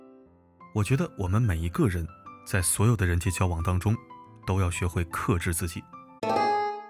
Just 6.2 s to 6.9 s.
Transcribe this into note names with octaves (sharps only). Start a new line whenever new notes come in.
A3
G4
G#4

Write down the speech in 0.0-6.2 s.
：“我觉得我们每一个人，在所有的人际交往当中，都要学会克制自己，